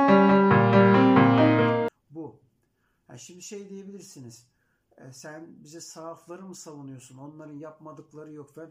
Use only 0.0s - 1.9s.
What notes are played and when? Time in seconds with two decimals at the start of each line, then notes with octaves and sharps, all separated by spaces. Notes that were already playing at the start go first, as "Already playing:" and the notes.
Already playing: C#4
0.08 G3
0.29 G3
0.51 A#2
0.73 G3
0.94 C4
1.16 A#2
1.38 D#4
1.59 A#3